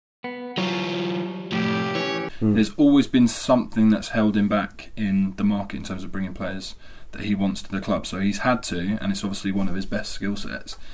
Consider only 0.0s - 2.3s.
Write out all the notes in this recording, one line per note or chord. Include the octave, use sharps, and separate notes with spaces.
B3
E3 F#3 G3 F4 C#5
F2 A2 F3 A3 G4
E3 C#4 C#5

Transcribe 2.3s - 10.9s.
Hmm. There's always been something that's held him back in the market in terms of bringing players that he wants to the club. So he's had to, and it's obviously one of his best skill sets,